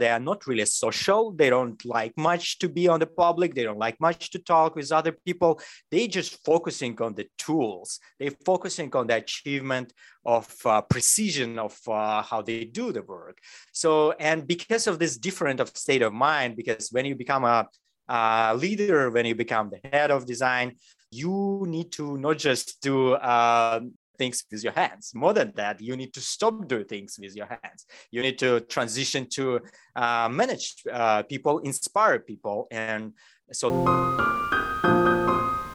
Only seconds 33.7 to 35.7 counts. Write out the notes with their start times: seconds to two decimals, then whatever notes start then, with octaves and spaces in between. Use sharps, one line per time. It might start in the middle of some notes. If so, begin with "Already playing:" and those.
Already playing: C3 F3
33.86 C6 D#6
34.19 D6 F6
34.52 D#6 G6
34.84 A#2 F3 D#6 G6
35.05 D#6 G6
35.27 C6 D#6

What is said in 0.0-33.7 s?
they are not really social. They don't like much to be on the public. They don't like much to talk with other people. They just focusing on the tools. They're focusing on the achievement of uh, precision of uh, how they do the work. So and because of this different of state of mind because when you become a uh, leader, when you become the head of design, you need to not just do uh, things with your hands. More than that, you need to stop doing things with your hands. You need to transition to uh, manage uh, people, inspire people, and so